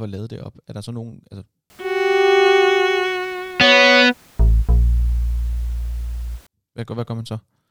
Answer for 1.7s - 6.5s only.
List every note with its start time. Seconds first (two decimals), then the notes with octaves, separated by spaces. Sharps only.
1.83 F#4 G4
3.61 B3 C#5
4.39 A1
4.69 A#1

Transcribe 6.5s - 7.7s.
hvad, hvad gør man så?